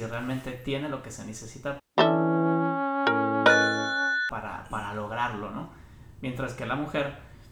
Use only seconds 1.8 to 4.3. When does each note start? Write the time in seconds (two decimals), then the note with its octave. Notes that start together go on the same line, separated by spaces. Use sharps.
1.98 D3 E3 C#4 A4 E5
3.07 A2 A#4
3.46 A#4 B4 D#5 F#6 A6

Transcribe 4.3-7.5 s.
para, para lograrlo, ¿no? Mientras que la mujer,